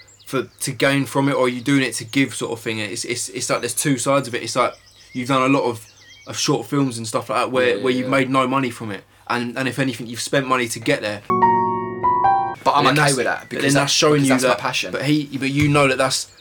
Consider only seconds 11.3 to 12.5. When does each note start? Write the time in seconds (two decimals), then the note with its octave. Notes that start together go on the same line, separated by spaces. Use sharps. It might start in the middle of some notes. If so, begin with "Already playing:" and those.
Already playing: A#2 F#3 C#6
11.42 A#5
12.03 B5
12.24 G5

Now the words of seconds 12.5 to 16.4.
But I'm okay with that because then that's showing you that's that passion. But he, but you know that that's